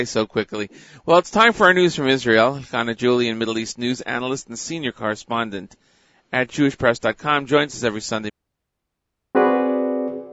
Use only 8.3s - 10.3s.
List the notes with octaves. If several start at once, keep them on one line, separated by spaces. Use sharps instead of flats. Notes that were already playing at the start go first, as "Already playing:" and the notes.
C4 F#4 G#4 B4 D5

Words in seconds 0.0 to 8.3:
so quickly. Well, it's time for our news from Israel. Hannah Julian, Middle East news analyst and senior correspondent at JewishPress.com, joins us every Sunday